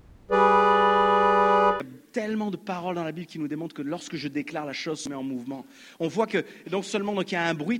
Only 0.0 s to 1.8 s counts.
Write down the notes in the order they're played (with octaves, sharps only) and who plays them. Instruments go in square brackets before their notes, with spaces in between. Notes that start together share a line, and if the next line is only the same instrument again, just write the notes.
[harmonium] G3 G#4 B4 D5